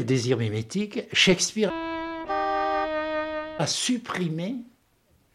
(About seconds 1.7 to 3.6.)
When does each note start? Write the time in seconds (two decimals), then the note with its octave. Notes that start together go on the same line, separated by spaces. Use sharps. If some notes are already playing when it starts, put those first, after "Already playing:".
Already playing: E4
2.28 D#4 G4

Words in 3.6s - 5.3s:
a supprimé,